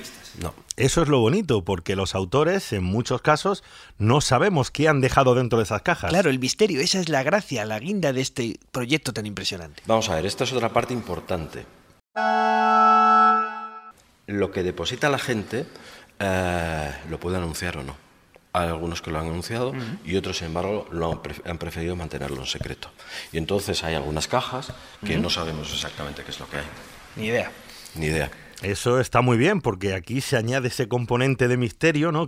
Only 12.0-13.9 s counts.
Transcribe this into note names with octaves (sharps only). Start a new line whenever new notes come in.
A3 E5 F#5 G#5 E6